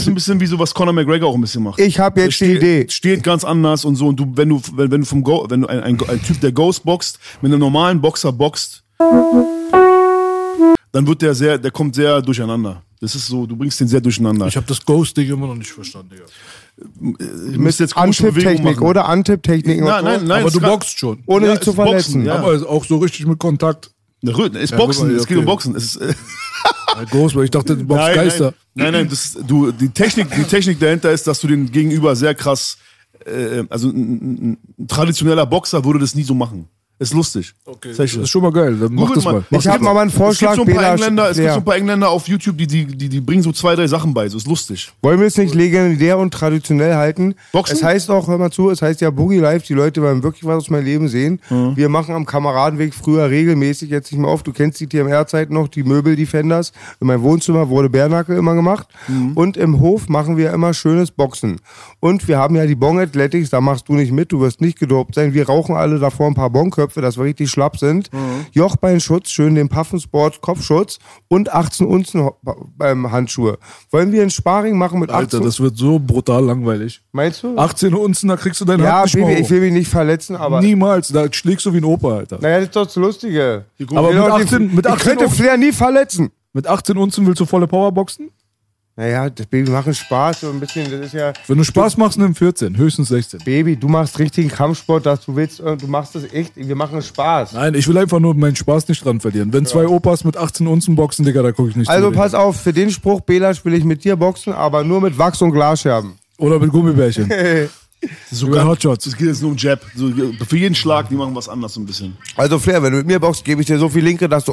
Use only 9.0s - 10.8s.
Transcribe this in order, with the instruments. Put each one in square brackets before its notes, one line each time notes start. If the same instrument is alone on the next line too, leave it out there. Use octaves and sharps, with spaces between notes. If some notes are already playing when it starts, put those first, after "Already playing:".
Already playing: [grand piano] E4
[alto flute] B3
B3
[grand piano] F#4
[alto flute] E4